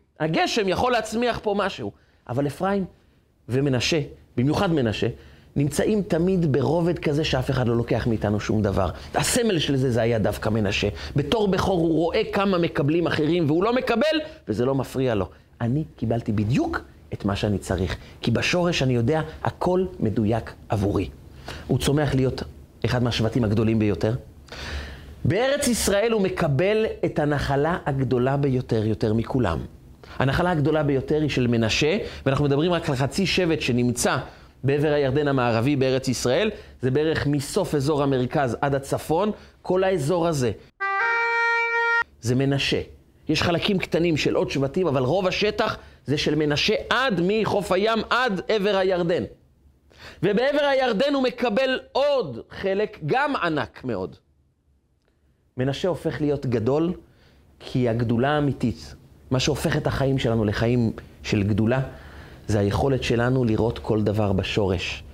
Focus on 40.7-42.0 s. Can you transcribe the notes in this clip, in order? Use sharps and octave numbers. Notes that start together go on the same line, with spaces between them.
G4
A#4
A#4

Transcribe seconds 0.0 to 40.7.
הגשם יכול להצמיח פה משהו. אבל אפרים ומנשה, במיוחד מנשה, נמצאים תמיד ברובד כזה שאף אחד לא לוקח מאיתנו שום דבר. הסמל של זה, זה היה דווקא מנשה. בתור בכור הוא רואה כמה מקבלים אחרים, והוא לא מקבל, וזה לא מפריע לו. אני קיבלתי בדיוק את מה שאני צריך, כי בשורש אני יודע, הכל מדויק עבורי. הוא צומח להיות אחד מהשבטים הגדולים ביותר. בארץ ישראל הוא מקבל את הנחלה הגדולה ביותר, יותר מכולם. הנחלה הגדולה ביותר היא של מנשה, ואנחנו מדברים רק על חצי שבט שנמצא בעבר הירדן המערבי בארץ ישראל, זה בערך מסוף אזור המרכז עד הצפון, כל האזור הזה